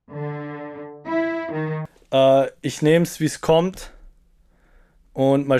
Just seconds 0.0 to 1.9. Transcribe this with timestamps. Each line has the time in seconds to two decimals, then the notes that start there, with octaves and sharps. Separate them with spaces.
0.12 D3
1.07 E4
1.52 D#3